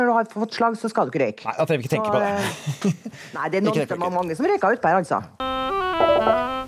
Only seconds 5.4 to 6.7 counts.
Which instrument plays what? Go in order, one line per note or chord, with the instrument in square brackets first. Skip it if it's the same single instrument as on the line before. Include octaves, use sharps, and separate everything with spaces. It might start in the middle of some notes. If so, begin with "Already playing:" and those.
Already playing: [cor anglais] C4
G4
F#4
E4
[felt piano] E5
D5
E5
[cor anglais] A3
[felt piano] E5
[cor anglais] B3
C4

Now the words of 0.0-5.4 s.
Når du har fått slag, så skal du ikke røyke. Nei, at jeg vil ikke tenke på det. Eh, nei, det er noen, det mange som røyka utpå her, altså.